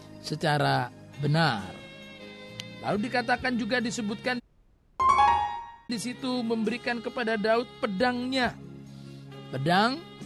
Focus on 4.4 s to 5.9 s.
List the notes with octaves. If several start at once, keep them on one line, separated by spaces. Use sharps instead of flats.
C6
C#6
G#5
A#5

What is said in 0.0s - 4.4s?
secara benar. Lalu dikatakan juga disebutkan